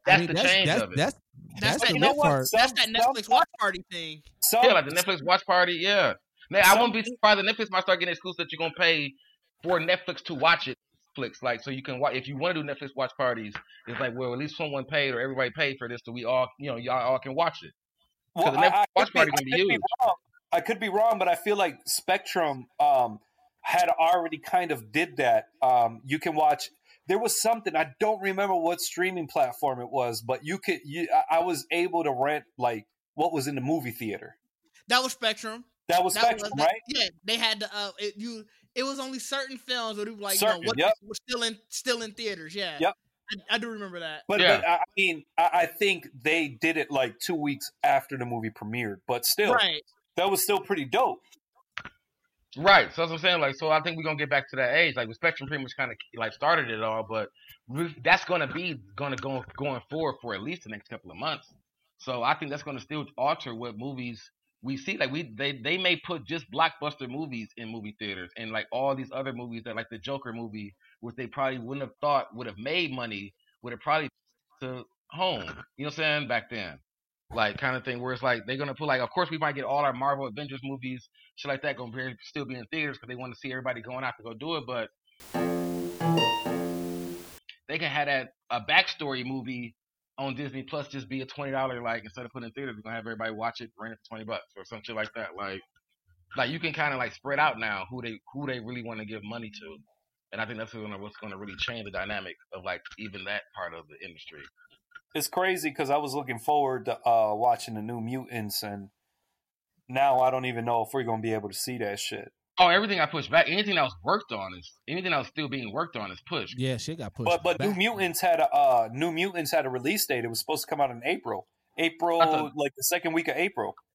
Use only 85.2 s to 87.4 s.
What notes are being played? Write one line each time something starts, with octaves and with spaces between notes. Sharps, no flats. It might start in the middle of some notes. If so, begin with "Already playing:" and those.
F2
E3
A#5
F2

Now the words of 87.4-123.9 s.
they can have that a backstory movie on Disney Plus just be a twenty dollar like instead of putting in theaters we're gonna have everybody watch it rent it for twenty bucks or some shit like that like like you can kind of like spread out now who they who they really want to give money to and I think that's gonna, what's gonna really change the dynamic of like even that part of the industry. It's crazy because I was looking forward to uh, watching the New Mutants, and now I don't even know if we're gonna be able to see that shit. Oh, everything I pushed back. Anything that was worked on is anything that was still being worked on is pushed. Yeah, shit got pushed. But but New. Mutants had a uh, New Mutants had a release date. It was supposed to come out in April, April thought- like the second week of April.